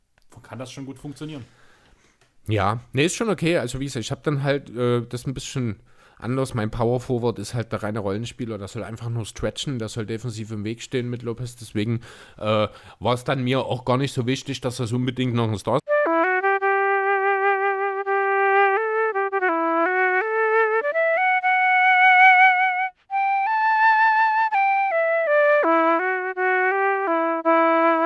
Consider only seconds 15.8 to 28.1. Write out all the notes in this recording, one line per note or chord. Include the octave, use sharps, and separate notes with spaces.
D5
E4
F#4
G4
G4
G4
A4
G4
G4
F#4
E4
F#4
A4
D5
E5
F#5
F#5
G5
A5
A5
G5
E5
D5
E4
F#4
F#4
G4
E4
E4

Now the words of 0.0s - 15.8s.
Kann das schon gut funktionieren. Ja, nee, ist schon okay. Also wie gesagt, ich habe dann halt äh, das ein bisschen anders. Mein Power Forward ist halt der reine Rollenspieler. Der soll einfach nur stretchen, der soll defensiv im Weg stehen mit Lopez. Deswegen äh, war es dann mir auch gar nicht so wichtig, dass das unbedingt noch ein Star